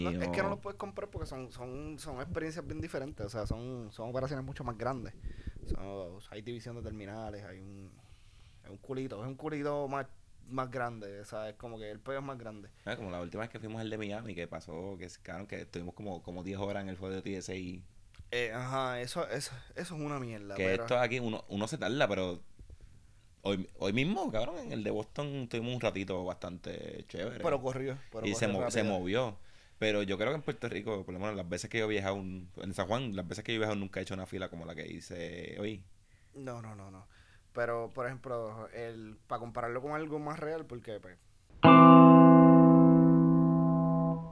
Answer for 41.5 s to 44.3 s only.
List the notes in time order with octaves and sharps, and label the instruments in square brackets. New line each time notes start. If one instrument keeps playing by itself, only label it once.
[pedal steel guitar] E3 C4 D6